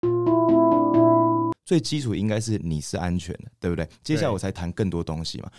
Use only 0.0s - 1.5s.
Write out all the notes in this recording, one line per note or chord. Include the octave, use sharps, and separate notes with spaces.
A#2 F4
E4
A3 C4 E4
D4
A#2 E4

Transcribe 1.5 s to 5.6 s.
最基础应该是你是安全的，对不对？接下来我才谈更多东西嘛。